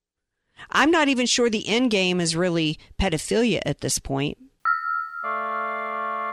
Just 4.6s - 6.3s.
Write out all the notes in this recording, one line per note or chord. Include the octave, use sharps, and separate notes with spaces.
E6 F6
A3 D5 F5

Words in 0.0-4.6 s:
I'm not even sure the end game is really pedophilia at this point,